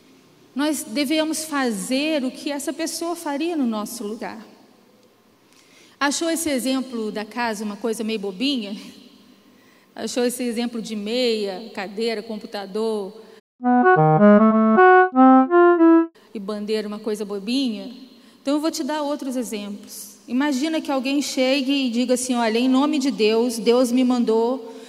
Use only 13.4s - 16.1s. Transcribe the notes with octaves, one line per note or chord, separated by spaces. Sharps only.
B3
F#4
D#3
G#3
A3
A3
F#4
C4
F4
E4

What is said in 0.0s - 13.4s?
nós devemos fazer o que essa pessoa faria no nosso lugar. Achou esse exemplo da casa uma coisa meio bobinha? Achou esse exemplo de meia, cadeira, computador